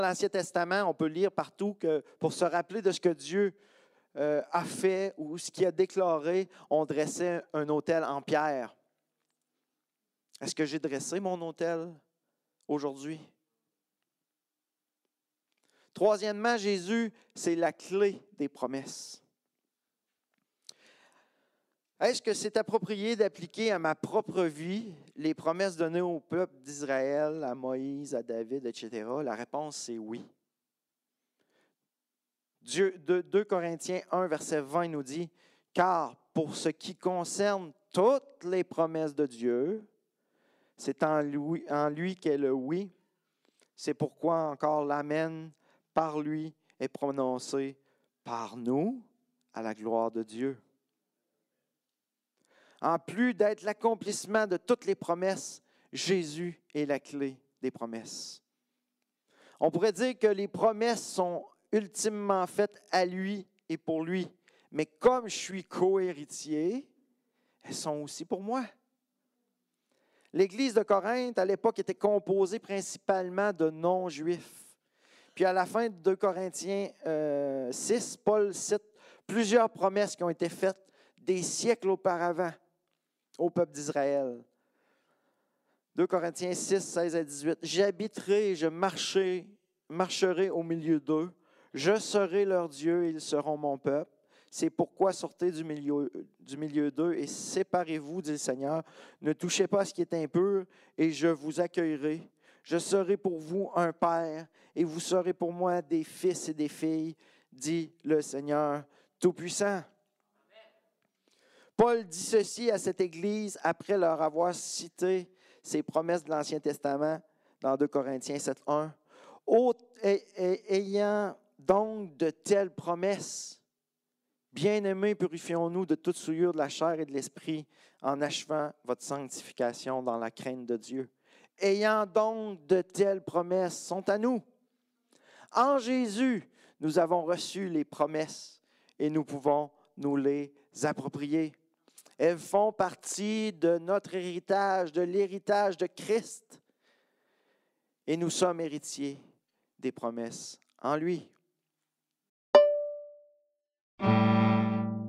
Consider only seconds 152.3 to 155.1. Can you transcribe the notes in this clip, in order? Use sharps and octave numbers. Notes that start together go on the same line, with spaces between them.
D5
A2 G3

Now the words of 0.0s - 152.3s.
l'Ancien Testament, on peut lire partout que pour se rappeler de ce que Dieu euh, a fait ou ce qu'il a déclaré, on dressait un autel en pierre. Est-ce que j'ai dressé mon autel aujourd'hui? Troisièmement, Jésus, c'est la clé des promesses. Est-ce que c'est approprié d'appliquer à ma propre vie les promesses données au peuple d'Israël, à Moïse, à David, etc.? La réponse, c'est oui. 2 Corinthiens 1, verset 20 nous dit, Car pour ce qui concerne toutes les promesses de Dieu, c'est en lui, en lui qu'est le oui. C'est pourquoi encore l'Amen par lui est prononcé par nous à la gloire de Dieu. En plus d'être l'accomplissement de toutes les promesses, Jésus est la clé des promesses. On pourrait dire que les promesses sont ultimement faites à lui et pour lui, mais comme je suis co-héritier, elles sont aussi pour moi. L'Église de Corinthe, à l'époque, était composée principalement de non-juifs. Puis à la fin de 2 Corinthiens 6, euh, Paul cite plusieurs promesses qui ont été faites des siècles auparavant au peuple d'Israël. 2 Corinthiens 6, 16 à 18. J'habiterai et je marcherai, marcherai au milieu d'eux. Je serai leur Dieu et ils seront mon peuple. C'est pourquoi sortez du milieu, du milieu d'eux et séparez-vous, dit le Seigneur. Ne touchez pas à ce qui est impur et je vous accueillerai. Je serai pour vous un père et vous serez pour moi des fils et des filles, dit le Seigneur Tout-Puissant. Paul dit ceci à cette Église après leur avoir cité ces promesses de l'Ancien Testament dans 2 Corinthiens 7.1. Ayant donc de telles promesses, Bien-aimés, purifions-nous de toute souillure de la chair et de l'esprit en achevant votre sanctification dans la crainte de Dieu. Ayant donc de telles promesses sont à nous. En Jésus, nous avons reçu les promesses et nous pouvons nous les approprier. Elles font partie de notre héritage, de l'héritage de Christ. et nous sommes héritiers des promesses en lui.